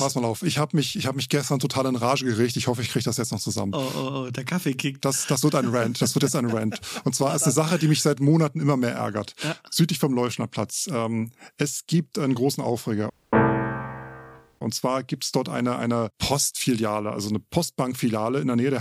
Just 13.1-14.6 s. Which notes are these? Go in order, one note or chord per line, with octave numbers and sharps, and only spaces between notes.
C2 A2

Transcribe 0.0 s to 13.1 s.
Pass mal auf, ich habe mich, ich hab mich gestern total in Rage geregt. Ich hoffe, ich kriege das jetzt noch zusammen. Oh, oh, oh, der Kaffee kickt. Das, das wird ein Rant. Das wird jetzt ein Rant. Und zwar ist eine Sache, die mich seit Monaten immer mehr ärgert. Ja. Südlich vom Leuschnerplatz. Ähm, es gibt einen großen Aufreger.